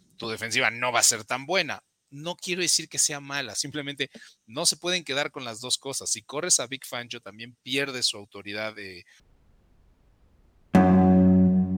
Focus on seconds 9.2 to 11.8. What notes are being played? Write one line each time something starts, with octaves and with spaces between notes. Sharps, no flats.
F#2